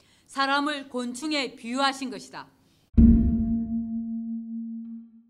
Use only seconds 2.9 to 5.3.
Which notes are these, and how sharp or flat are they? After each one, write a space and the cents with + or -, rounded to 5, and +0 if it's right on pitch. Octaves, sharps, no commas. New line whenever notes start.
A#3 -40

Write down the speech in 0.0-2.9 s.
사람을 곤충에 비유하신 것이다.